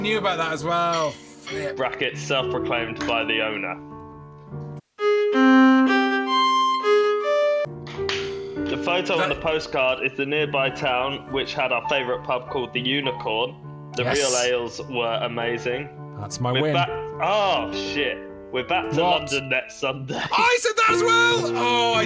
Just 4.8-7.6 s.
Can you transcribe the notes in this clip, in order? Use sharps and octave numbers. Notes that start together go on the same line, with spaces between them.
G#4
C4
G4
C6
G#4
D5